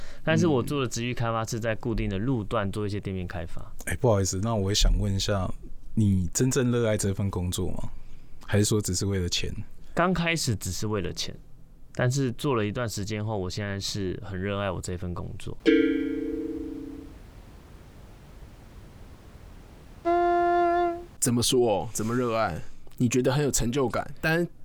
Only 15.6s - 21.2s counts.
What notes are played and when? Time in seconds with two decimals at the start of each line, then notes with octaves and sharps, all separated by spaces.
15.66 C#4 D#4 E4 A4 A#4
20.06 F4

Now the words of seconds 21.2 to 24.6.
怎么说？怎么热爱？你觉得很有成就感？但